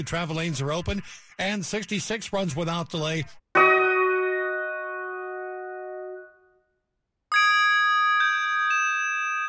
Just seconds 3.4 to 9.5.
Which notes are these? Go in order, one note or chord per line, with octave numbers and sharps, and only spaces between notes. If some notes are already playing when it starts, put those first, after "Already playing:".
F#4 D#5
D#6 G#6 D7
G6
E7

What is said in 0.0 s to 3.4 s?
The travel lanes are open and 66 runs without delay